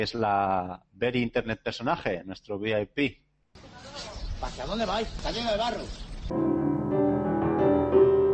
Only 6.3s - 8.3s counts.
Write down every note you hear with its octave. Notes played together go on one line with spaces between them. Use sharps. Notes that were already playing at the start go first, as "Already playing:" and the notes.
Already playing: E1 D2 C4 E4
D2
D2
E1
E1 D4 G4
E1
E3
E2
E1 D4 G4
E1
C3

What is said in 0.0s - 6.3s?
es la Very Internet Personaje, nuestro VIP. ¿Hacia dónde vais? Está lleno de barro.